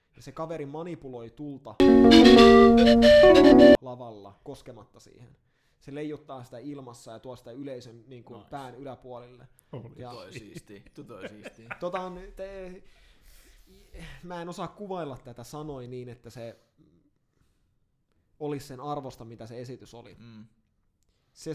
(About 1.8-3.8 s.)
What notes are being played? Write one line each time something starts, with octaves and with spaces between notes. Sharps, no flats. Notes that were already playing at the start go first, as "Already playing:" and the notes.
Already playing: C#4 F#4
A#3
A#3
E4
B3 F#4
A#3 G4
B4
D5
D5
F#4
E4
D4 C#5
C#4 D5
B3
D5